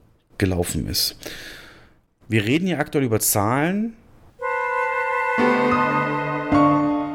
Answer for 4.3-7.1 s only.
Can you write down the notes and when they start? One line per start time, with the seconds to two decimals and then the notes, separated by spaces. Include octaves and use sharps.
4.40 B4 C5 A5
5.38 D3 A3 B3 G4 D#5
5.71 D#6
6.52 D4 F5 C#6